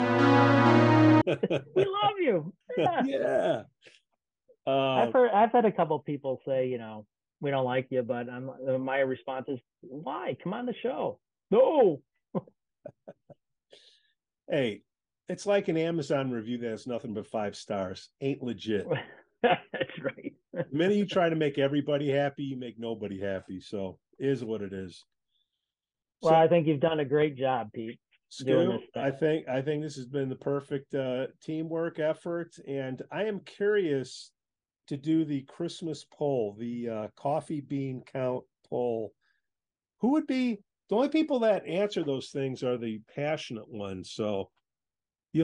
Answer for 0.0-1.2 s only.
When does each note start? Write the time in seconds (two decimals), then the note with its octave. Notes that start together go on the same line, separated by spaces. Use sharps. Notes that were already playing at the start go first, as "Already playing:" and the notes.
Already playing: A#2 B3
0.17 C#4
0.64 A#2 D#4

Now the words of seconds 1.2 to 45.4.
we love you. Yeah. yeah. Uh, I've heard, I've had a couple people say, you know, we don't like you, but I'm, my response is, why? Come on the show. No. hey, it's like an Amazon review that has nothing but five stars. Ain't legit. that's right. The minute you try to make everybody happy, you make nobody happy. So is what it is. Well, I think you've done a great job, Pete. doing Stu, this thing. I think I think this has been the perfect uh, teamwork effort, and I am curious to do the Christmas poll, the uh, coffee bean count poll. Who would be the only people that answer those things are the passionate ones. So you